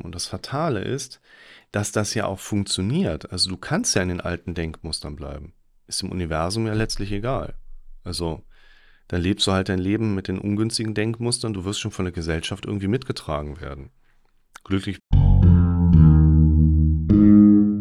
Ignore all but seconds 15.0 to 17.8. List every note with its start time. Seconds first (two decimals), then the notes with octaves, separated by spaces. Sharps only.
15.13 F#1
15.43 F2
15.93 D#2
17.10 G#2